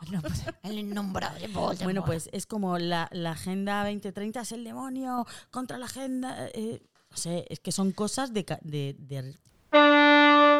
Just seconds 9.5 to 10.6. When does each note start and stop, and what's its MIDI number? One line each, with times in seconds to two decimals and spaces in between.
9.73 10.57 62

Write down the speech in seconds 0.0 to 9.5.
No, pues, el innombrable Voldemort. Bueno, pues es como la, la Agenda 2030 es el demonio contra la Agenda. eh, no sé, es que son cosas de, de, de